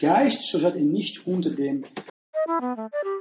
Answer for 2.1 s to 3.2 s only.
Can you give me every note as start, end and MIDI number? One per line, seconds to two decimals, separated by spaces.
2.34 2.44 75
2.47 2.59 64
2.61 2.75 59
2.77 2.86 57
2.92 3.03 74
3.04 3.16 67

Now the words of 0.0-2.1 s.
Geist, so seid ihr nicht unter dem